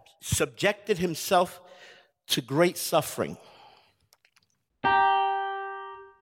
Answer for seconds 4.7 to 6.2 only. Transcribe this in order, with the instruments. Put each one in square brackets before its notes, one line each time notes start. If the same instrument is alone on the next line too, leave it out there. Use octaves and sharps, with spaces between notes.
[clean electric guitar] G4 [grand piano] A#5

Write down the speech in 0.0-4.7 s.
subjected himself to great suffering,